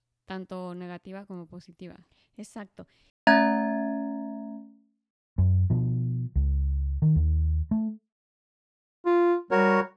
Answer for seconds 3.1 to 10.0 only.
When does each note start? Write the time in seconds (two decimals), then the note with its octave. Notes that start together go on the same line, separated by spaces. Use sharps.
3.27 A3 C#4 E5 A#5 G#6 A6
5.38 F#2
5.70 B2 F3
6.36 C#2
7.02 D#3
7.16 D#2
7.71 A3
9.06 F4
9.51 G3 F#4 A#4 C#5